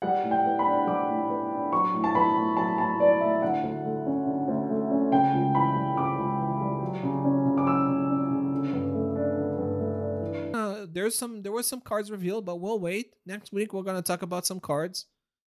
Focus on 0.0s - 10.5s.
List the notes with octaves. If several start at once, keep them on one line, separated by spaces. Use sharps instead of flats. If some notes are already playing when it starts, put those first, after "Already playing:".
G3 F#5
A2
G5
B3
B5
D4
G3 D6
A2
B3
D4
F#3 C#6
A2
A5
B3 B5
A2
F#3 A5
A2 A5
B3 D5
A2 E5
D3 F#5
D2
A3
C#4
D3
D2
A3
C#4
C#3 G5
C#2
E3 B5
G3
C#3 D6
C#2
E3
G3
F#3
C#3
C#4
C#3
D6
F#3 E6
C#3
C#4
C#3
D3
G2
A3
D4
D3
G2
A3
D4
E3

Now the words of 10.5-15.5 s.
to there's some there was some cards revealed, but we'll wait. Next week we're going to talk about some cards.